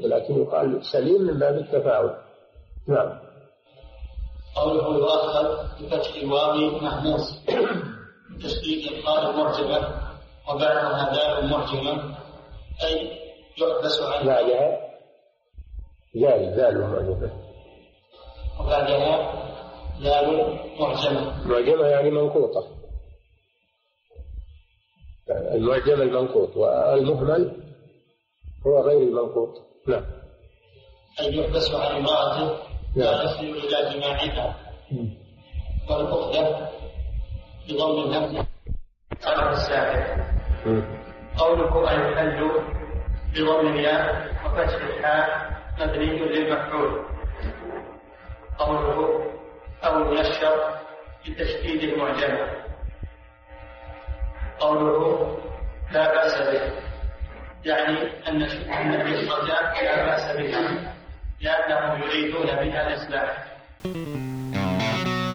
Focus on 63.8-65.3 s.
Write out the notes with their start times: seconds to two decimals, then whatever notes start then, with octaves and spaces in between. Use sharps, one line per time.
63.85 F#3
63.95 E3
64.06 D3
64.15 C3
64.54 G2
64.65 F#2
64.79 A2
64.92 F#3
65.06 B2 F#3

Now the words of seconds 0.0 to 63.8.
لكن يقال سليم من باب التفاؤل. نعم. قوله يؤخذ بفتح الواو محموس. تشديد القاء معجمة وبعدها دال معجمة أي يحبس عن بعدها دال دال معجمة وبعدها دال معجمة معجمة يعني منقوطة. المعجم المنقوط والمهمل هو غير المنقوط. نعم. أن يحبس عن امرأته لا. يصل إلى جماعها والأخذة بضم النفس. على الساحر قوله يحل بضم الياء وفتح الحاء مبني للمفعول. قوله أو يشر بتشديد المعجمة. قوله لا بأس به. يعني أن العشرة لا بأس بها لأنهم يريدون بها الإصلاح.